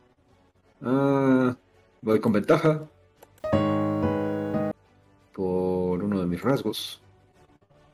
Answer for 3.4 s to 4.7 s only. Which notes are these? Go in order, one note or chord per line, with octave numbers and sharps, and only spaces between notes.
D#5
G#2 D#3 G#3 C#5
G#2 D#3 G#3 B4
D#3 G#3 D#5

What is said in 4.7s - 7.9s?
Por uno de mis rasgos.